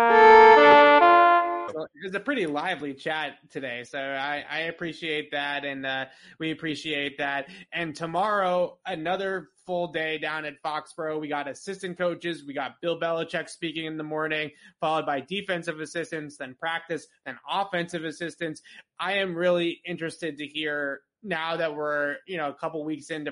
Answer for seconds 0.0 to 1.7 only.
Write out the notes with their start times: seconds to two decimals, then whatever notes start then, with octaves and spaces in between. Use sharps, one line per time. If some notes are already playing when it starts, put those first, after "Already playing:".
Already playing: A#3
0.12 A4
0.56 D4
1.01 F4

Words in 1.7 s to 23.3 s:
It was a pretty lively chat today, so I, I appreciate that, and uh, we appreciate that. And tomorrow, another full day down at Foxborough. We got assistant coaches. We got Bill Belichick speaking in the morning, followed by defensive assistants, then practice, then offensive assistants. I am really interested to hear now that we're you know a couple weeks into